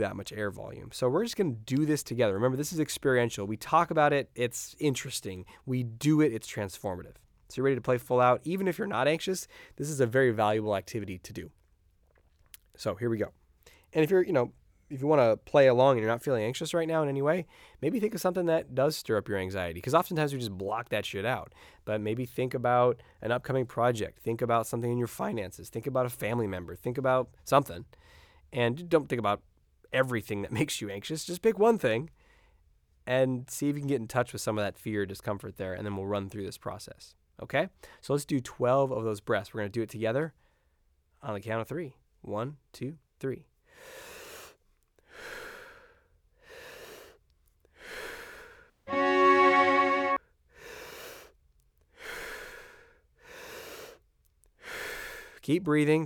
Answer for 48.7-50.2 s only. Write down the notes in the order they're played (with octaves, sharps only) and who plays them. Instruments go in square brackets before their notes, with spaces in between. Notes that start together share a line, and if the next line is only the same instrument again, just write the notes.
[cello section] C#4 F#4 C#5